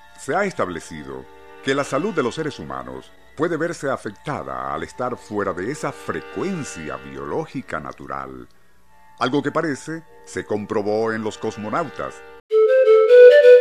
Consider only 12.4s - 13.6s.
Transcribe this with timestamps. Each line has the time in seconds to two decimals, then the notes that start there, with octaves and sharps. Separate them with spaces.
12.51 A4
12.68 C5
12.85 A4
13.08 B4
13.30 D5
13.42 B4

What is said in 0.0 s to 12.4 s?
se ha establecido que la salud de los seres humanos puede verse afectada al estar fuera de esa frecuencia biológica natural, algo que parece se comprobó en los cosmonautas,